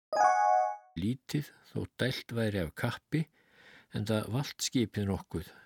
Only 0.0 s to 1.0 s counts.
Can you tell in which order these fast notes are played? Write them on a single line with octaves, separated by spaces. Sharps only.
D#5 G#5 F#5 C#6